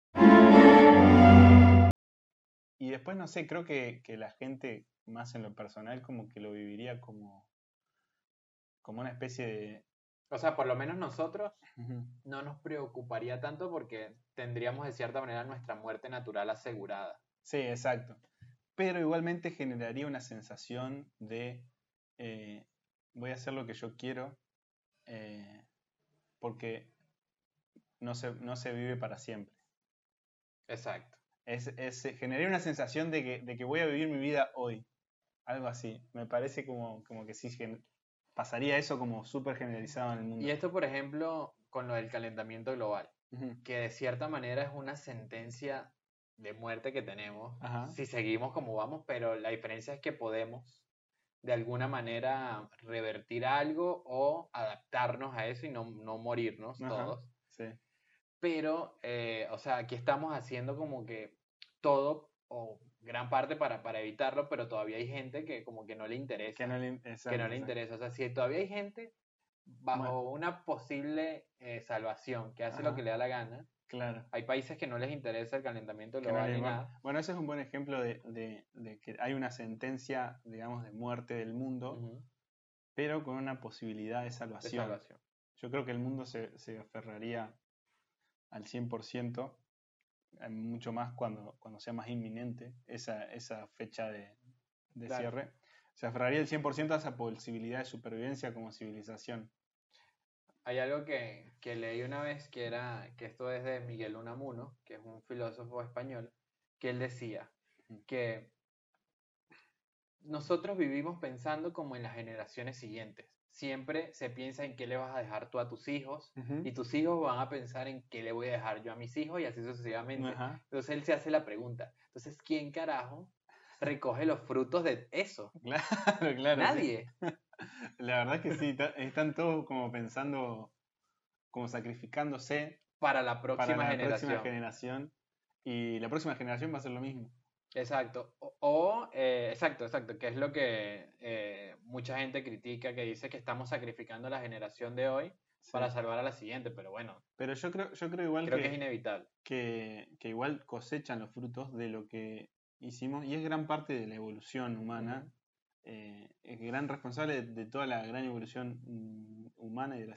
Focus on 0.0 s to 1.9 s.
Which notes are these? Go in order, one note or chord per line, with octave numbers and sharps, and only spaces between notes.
G#3 A3 C#4 E4 F4
A#3 C#4 D4 A4
F#2 G3 B3 F5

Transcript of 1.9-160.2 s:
y después, no sé, creo que, que la gente, más en lo personal, como que lo viviría como, como una especie de... O sea, por lo menos nosotros no nos preocuparía tanto porque tendríamos de cierta manera nuestra muerte natural asegurada. Sí, exacto. Pero igualmente generaría una sensación de eh, voy a hacer lo que yo quiero eh, porque no se, no se vive para siempre. Exacto. Es, es, generaría una sensación de que, de que voy a vivir mi vida hoy. Algo así. Me parece como, como que sí pasaría eso como súper generalizado en el mundo. Y esto, por ejemplo, con lo del calentamiento global, que de cierta manera es una sentencia de muerte que tenemos Ajá. si seguimos como vamos, pero la diferencia es que podemos de alguna manera revertir algo o adaptarnos a eso y no, no morirnos Ajá. todos. Sí. Pero, eh, o sea, aquí estamos haciendo como que todo o gran parte para, para evitarlo, pero todavía hay gente que como que no le interesa. Que no le, que exacto, no le exacto. interesa. O sea, si todavía hay gente bajo una posible eh, salvación que hace lo que le da la gana, Claro. hay países que no les interesa el calentamiento no global ni nada. Bueno, ese es un buen ejemplo de, de- de que hay una sentencia, digamos, de muerte del mundo, pero con una posibilidad de de salvación. salvación. Yo creo que el mundo se, se aferraría al 100%, eh, mucho más cuando, cuando sea más inminente esa, esa fecha de, de Claro. cierre. Se aferraría al 100% a esa posibilidad de supervivencia como civilización. Hay algo que, que leí una vez que era, que esto es de Miguel Unamuno, que es un filósofo español, que él decía que nosotros vivimos pensando como en las generaciones siguientes. Siempre se piensa en qué le vas a dejar tú a tus hijos y tus hijos van a pensar en qué le voy a dejar yo a mis hijos y así sucesivamente. Entonces él se hace la pregunta, entonces ¿quién carajo recoge los frutos de eso? Claro, claro. sí. Nadie. La verdad es que sí, están todos como pensando, como sacrificándose Para la próxima para la generación. próxima generación. Y la próxima generación va a hacer lo mismo. Exacto. O, o, eh, exacto, exacto, que es lo que eh, mucha gente critica, que dice que estamos sacrificando a la generación de hoy Sí. para salvar a la siguiente, pero bueno, Pero yo creo, yo creo igual creo que, que es inevitable. que, que igual cosechan los frutos de lo que hicimos y es gran parte de la evolución humana. eh, es gran responsable de, de toda la gran evolución mm, humana y de la